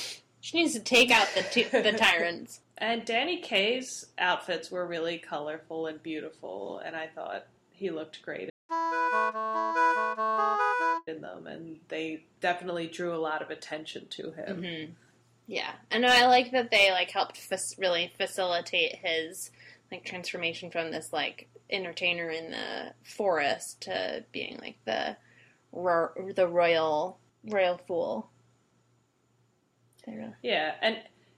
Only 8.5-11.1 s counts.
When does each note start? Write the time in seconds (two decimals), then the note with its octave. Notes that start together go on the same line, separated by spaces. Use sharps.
8.70 E4
8.92 B4
9.12 A3
9.33 A3
9.54 E4
9.75 B4
9.96 A3
10.17 A3
10.38 G#4
10.59 B4
10.80 E4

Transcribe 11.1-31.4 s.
in them, and they definitely drew a lot of attention to him. hmm Yeah, and I like that they like helped fac- really facilitate his like transformation from this like entertainer in the forest to being like the ro- the royal royal fool. Yeah, and